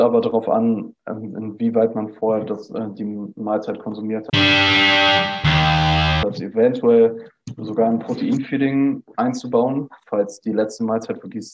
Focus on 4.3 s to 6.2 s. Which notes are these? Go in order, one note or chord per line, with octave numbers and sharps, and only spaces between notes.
G3 D4
D#2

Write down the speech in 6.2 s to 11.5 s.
hat, eventuell sogar ein Proteinfeeding einzubauen, falls die letzte Mahlzeit wirklich